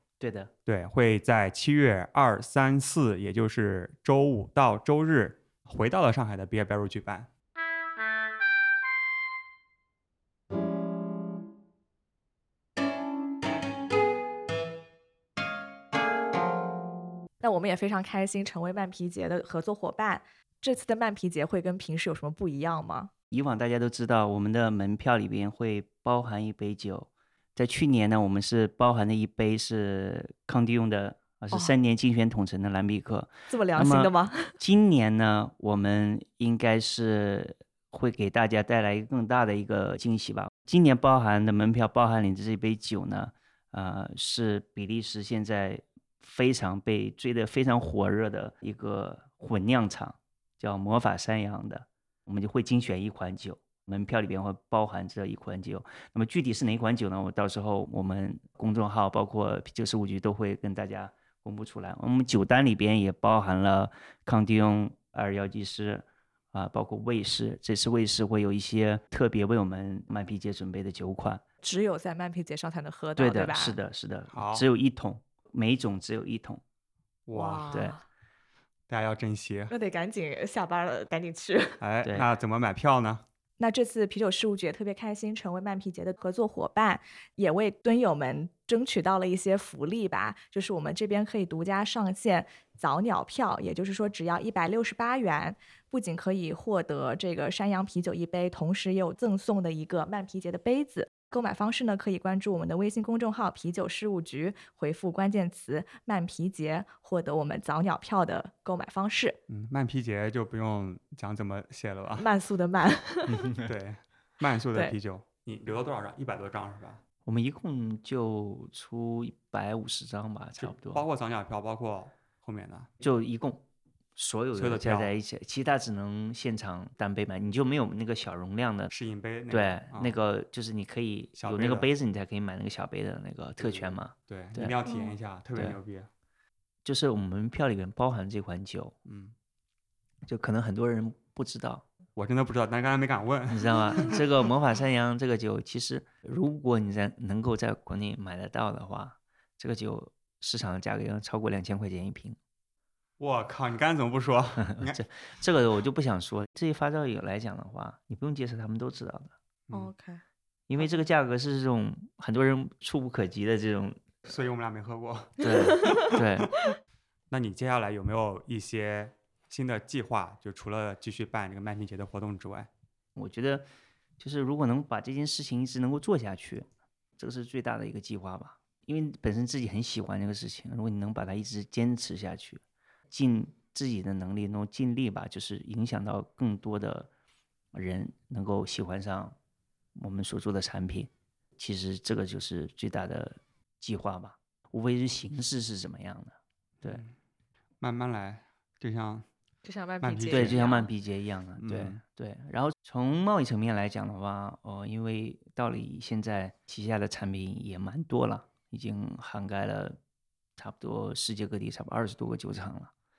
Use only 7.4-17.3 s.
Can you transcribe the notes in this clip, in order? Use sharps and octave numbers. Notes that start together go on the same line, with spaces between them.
E4
A3
G5
C6
F3 G3 G#3 C#4 E4
C#4 D4 E4
D#3 C#4 E4
C#4
B3 G#4
E3
C#5 D#5 F5
A3 A#3 D4 G#4
F3 F#3